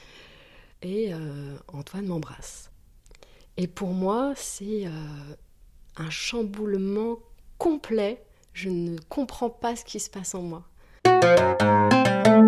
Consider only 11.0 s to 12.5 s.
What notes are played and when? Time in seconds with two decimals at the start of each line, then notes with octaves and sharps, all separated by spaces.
11.05 F#4
11.22 F3
11.37 F#2
11.60 G#2
11.91 C4
12.05 G3
12.25 A3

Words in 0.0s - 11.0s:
et euh, Antoine m'embrasse. Et pour moi, c'est euh, un chamboulement complet. Je ne comprends pas ce qui se passe en moi.